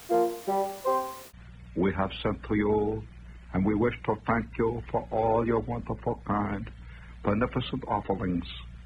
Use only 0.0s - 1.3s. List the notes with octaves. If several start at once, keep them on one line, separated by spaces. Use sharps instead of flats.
F3 A#3 F4
G3
C4 G4 C5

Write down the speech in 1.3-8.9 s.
we have sent to you, and we wish to thank you for all your wonderful, kind, beneficent offerings,